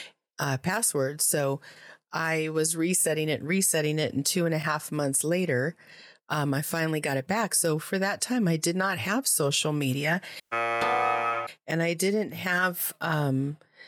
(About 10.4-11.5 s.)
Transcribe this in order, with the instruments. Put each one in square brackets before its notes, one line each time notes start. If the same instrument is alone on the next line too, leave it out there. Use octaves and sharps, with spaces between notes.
[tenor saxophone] A#2
[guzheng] B3 A4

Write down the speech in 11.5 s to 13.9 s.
and I didn't have um,